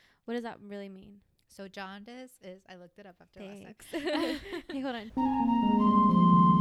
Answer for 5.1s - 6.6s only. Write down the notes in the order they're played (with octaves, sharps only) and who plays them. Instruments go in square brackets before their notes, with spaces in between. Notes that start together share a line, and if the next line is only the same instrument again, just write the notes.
[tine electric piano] C4 [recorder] A#5
[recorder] G#5
A#5
[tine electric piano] A#3
[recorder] A#5
[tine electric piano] G#3
[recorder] C6
[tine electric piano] G3
[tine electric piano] F3 [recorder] C6
[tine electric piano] D#3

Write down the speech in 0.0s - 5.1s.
What does that really mean? So jaundice is I looked it up after last time. Thanks. hey, hold on.